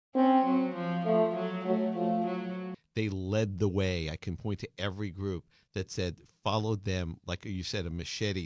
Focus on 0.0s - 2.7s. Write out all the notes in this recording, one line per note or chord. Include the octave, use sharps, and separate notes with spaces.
C4 C#4
F#3
F3
F3 A3
F#3
F#3 A3
F3 A3
F#3